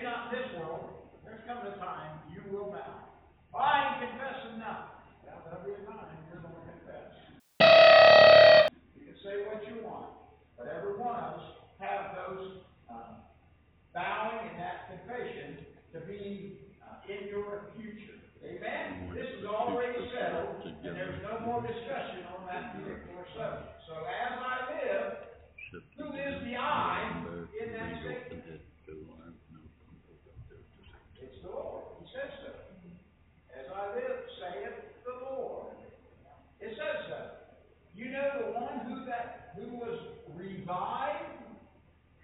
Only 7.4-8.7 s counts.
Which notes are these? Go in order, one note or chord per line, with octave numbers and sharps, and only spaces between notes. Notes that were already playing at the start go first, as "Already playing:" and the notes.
D#5 E5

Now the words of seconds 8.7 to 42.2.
You can say what you want, but every one of us have those uh, bowing and that confession to be uh, in your future. Amen? This is already settled, and there's no more discussion on that particular subject. So as I live, who is the I in that statement? It's the Lord. He says so. As I live, saith the Lord. It says so. You know the one who that who was revived?